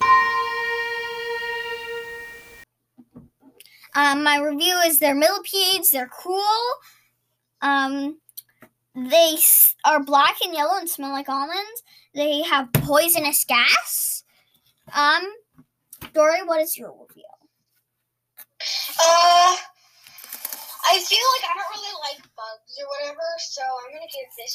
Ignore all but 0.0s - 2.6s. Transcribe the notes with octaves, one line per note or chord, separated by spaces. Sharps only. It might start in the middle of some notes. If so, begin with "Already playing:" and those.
A#4 C6 A#6 D7